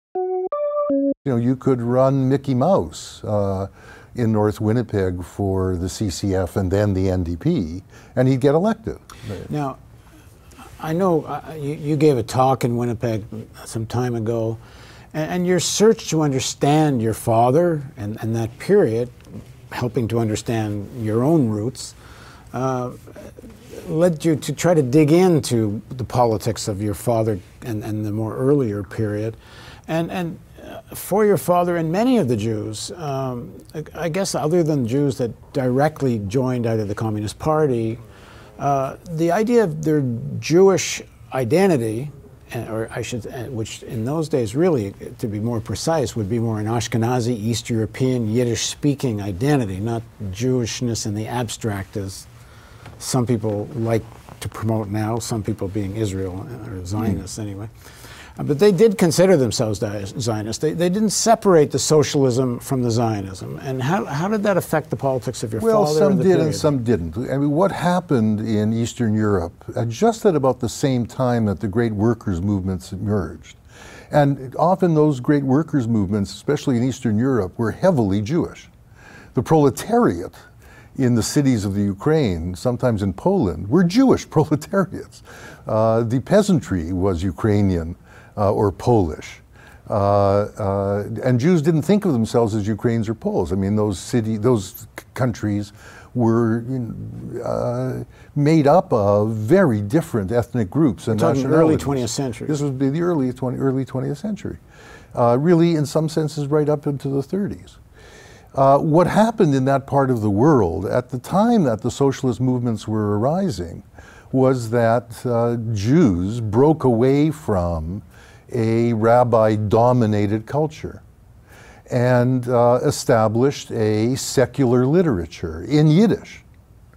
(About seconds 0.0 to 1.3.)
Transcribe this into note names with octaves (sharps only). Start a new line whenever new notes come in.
F#4
D5
C#4